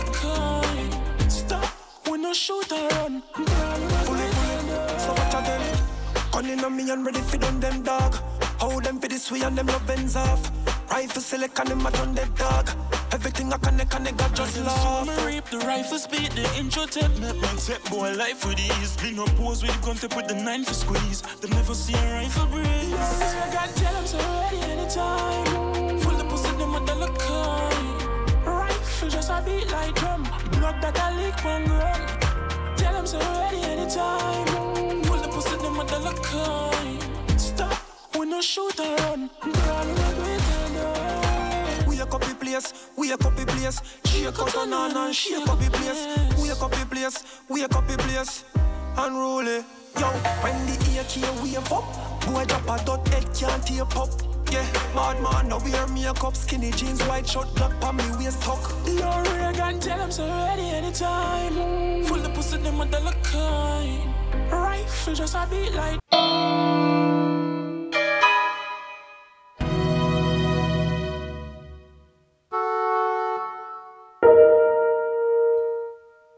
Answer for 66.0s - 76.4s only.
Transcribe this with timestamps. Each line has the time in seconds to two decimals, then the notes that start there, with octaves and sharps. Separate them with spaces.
66.13 E3 D4 E4 D#5 F5
67.92 D5 D#5 F5 G#5
68.21 G#4 B5 D#6
69.61 D2 B2 E3 F#4 B4 D#5
72.52 F#4 A4
74.23 A#4 D#5